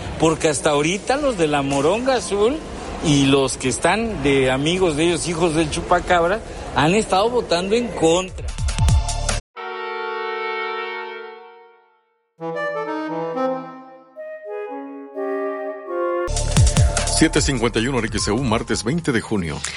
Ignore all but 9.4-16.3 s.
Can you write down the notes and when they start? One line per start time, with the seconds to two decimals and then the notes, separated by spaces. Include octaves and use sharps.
9.57 A3 F#4 A4 A#4
12.40 E3
12.55 D5
12.75 A4
12.87 D#4
13.09 E3
13.35 C4
14.15 D#5
14.47 G#4 B4
14.70 C#4
15.14 C#4 G4 D#5
15.87 F4 C5 C#6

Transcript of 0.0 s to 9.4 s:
porque hasta ahorita los de la moronga azul y los que están de amigos de ellos, hijos del chupacabra, han estado votando en contra.